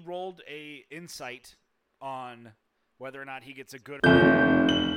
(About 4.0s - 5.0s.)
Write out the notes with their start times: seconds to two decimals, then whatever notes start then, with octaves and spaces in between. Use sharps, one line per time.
4.04 F#1 F2 G6
4.20 F1
4.69 F#7